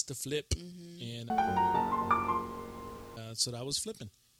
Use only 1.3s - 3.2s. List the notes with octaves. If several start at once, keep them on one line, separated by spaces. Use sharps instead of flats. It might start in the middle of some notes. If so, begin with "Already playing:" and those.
Already playing: A3 F#5
G5
F#2
A#5
F#1 A5
C6
F#1
D6
C6